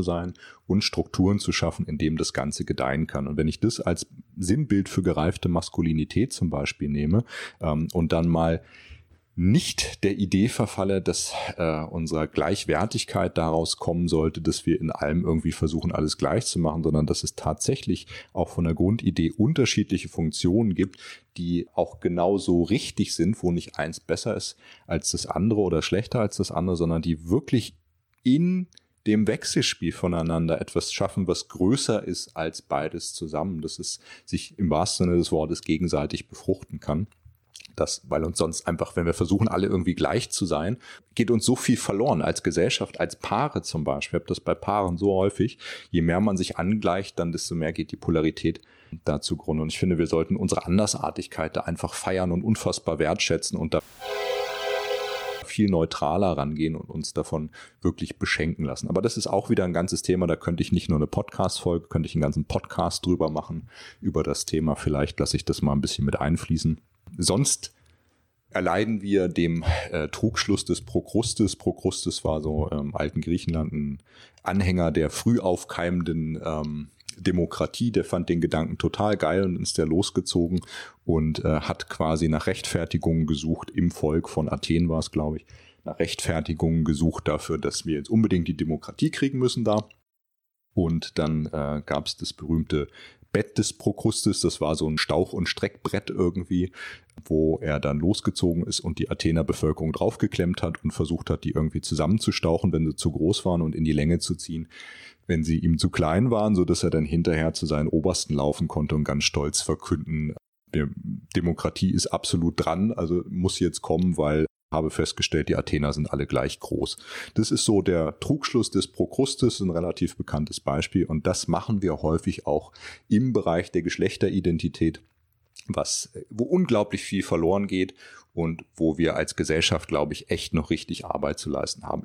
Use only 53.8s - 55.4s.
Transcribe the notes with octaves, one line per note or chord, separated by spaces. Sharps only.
G#4 B4 C5 E5 F#5 G5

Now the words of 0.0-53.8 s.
sein und Strukturen zu schaffen, in dem das Ganze gedeihen kann. Und wenn ich das als Sinnbild für gereifte Maskulinität zum Beispiel nehme ähm, und dann mal nicht der Idee verfalle, dass äh, unsere Gleichwertigkeit daraus kommen sollte, dass wir in allem irgendwie versuchen, alles gleich zu machen, sondern dass es tatsächlich auch von der Grundidee unterschiedliche Funktionen gibt, die auch genauso richtig sind, wo nicht eins besser ist als das andere oder schlechter als das andere, sondern die wirklich in dem Wechselspiel voneinander etwas schaffen, was größer ist als beides zusammen, dass es sich im wahrsten Sinne des Wortes gegenseitig befruchten kann das, weil uns sonst einfach, wenn wir versuchen, alle irgendwie gleich zu sein, geht uns so viel verloren als Gesellschaft, als Paare zum Beispiel. Ich habe das bei Paaren so häufig. Je mehr man sich angleicht, dann desto mehr geht die Polarität da zugrunde. Und ich finde, wir sollten unsere Andersartigkeit da einfach feiern und unfassbar wertschätzen und da